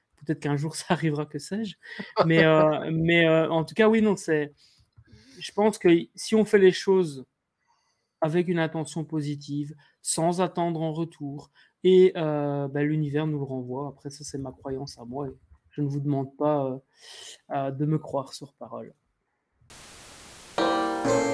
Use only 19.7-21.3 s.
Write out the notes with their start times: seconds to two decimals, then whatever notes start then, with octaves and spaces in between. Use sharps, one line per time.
20.58 G3 A#3 E4 A#4 C5
21.05 A#2 C#4 A4 C5